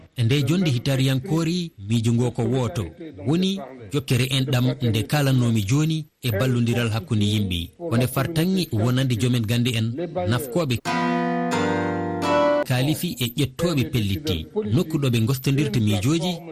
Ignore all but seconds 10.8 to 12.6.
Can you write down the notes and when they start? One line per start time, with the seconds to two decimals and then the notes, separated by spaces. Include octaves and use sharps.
10.85 F3 B3 F4
11.51 G2 F3 A#4 F5
12.22 D4 E4 F#4 B5